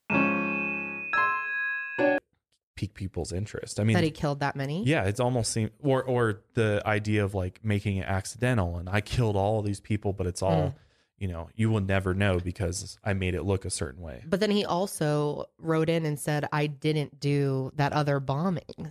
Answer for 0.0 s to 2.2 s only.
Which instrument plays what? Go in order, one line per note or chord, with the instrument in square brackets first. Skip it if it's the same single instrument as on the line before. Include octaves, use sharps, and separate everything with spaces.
[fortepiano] G#2 F3 C#4 [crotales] D#7 E7
[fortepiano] C6 E6 [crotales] G#6
[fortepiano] D4 [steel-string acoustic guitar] F#4 C#5 G5